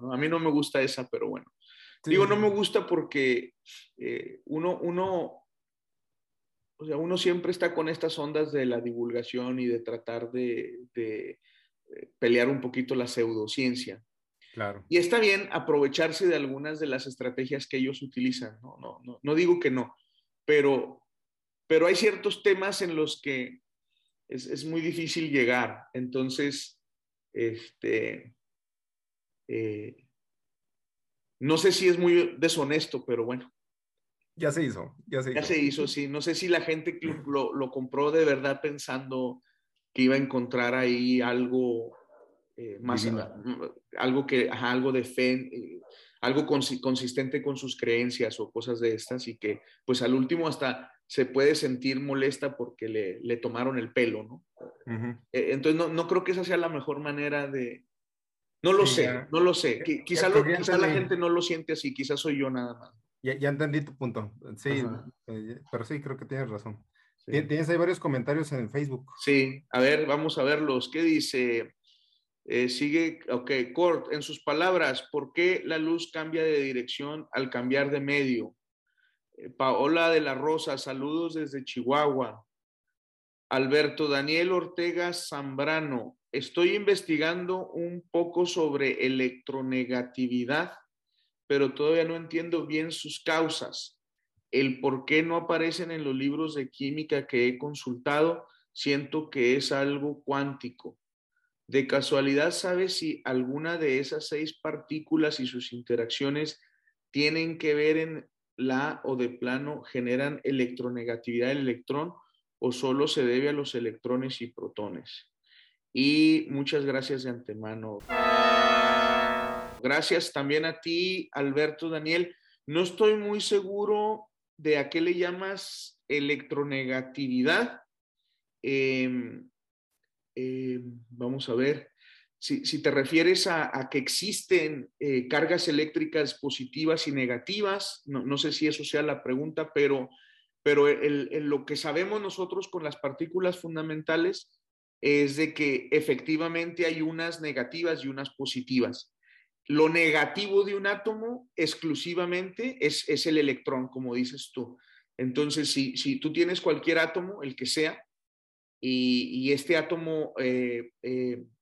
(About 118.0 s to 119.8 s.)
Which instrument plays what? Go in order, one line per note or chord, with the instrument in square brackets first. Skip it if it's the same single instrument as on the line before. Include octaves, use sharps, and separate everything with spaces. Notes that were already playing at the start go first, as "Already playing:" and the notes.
[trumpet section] A#3 B3 F#4 D#5 E5 A5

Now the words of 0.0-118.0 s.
¿no? A mí no me gusta esa, pero bueno. Digo, no me gusta porque eh, uno, uno, o sea, uno siempre está con estas ondas de la divulgación y de tratar de, de eh, pelear un poquito la pseudociencia. Claro. Y está bien aprovecharse de algunas de las estrategias que ellos utilizan, no, no, no, no digo que no, pero, pero hay ciertos temas en los que es, muy difícil llegar. Entonces, este, eh, no sé si es muy deshonesto, pero bueno. Ya se hizo, ya se hizo. Ya se hizo, sí. No sé si la gente lo, lo compró de verdad pensando que iba a encontrar ahí algo eh, más algo que algo de fe, eh, algo consistente con sus creencias o cosas de estas y que pues al último hasta se puede sentir molesta porque le, le tomaron el pelo, ¿no? Eh, entonces no, no, creo que esa sea la mejor manera de... No lo sé, no lo sé. quizá, la gente no lo siente así, quizás soy yo nada más. Ya, ya entendí tu punto. Sí, pero sí, creo que tienes razón. Tienes ahí varios comentarios en Facebook. Sí, a ver, vamos a verlos. ¿Qué dice? Eh, sigue, ok, Cort, en sus palabras, ¿por qué la luz cambia de dirección al cambiar de medio? Eh, Paola de la Rosa, saludos desde Chihuahua. Alberto Daniel Ortega Zambrano, estoy investigando un poco sobre electronegatividad, pero todavía no entiendo bien sus causas. El por qué no aparecen en los libros de química que he consultado, siento que es algo cuántico. ¿De casualidad sabes si alguna de esas seis partículas y sus interacciones tienen que ver en la o de plano generan electronegatividad del electrón o solo se debe a los electrones y protones? Y muchas gracias de antemano.